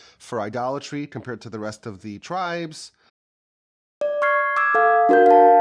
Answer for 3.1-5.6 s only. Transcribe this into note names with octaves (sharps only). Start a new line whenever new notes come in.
D5
C#6 F6 G#6 C7
D6 E6 G#6
A4 F5
D4 F#4 A#4 F5 G6
F5 A5